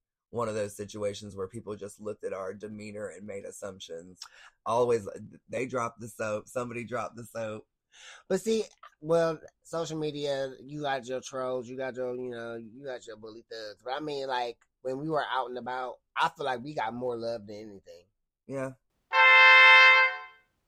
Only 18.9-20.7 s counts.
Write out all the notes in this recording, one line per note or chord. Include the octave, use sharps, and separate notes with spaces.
F#4 A4 C5 A5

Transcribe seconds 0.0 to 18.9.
one of those situations where people just looked at our demeanor and made assumptions. Always, they dropped the soap. Somebody dropped the soap. But see, well, social media, you got your trolls, you got your, you know, you got your bully thugs. But I mean, like when we were out and about, I feel like we got more love than anything. Yeah,